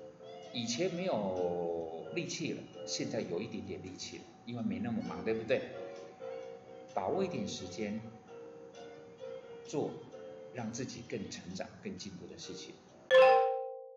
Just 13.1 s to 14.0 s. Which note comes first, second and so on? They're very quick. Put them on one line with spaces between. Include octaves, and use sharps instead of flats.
C5 C6 A#4 G5